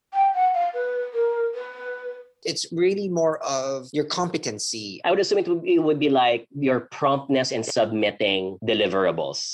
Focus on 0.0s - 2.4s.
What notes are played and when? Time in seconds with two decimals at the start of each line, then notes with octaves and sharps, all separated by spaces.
0.13 G5
0.34 F#5
0.54 F5
0.74 B4
1.13 A#4
1.54 B4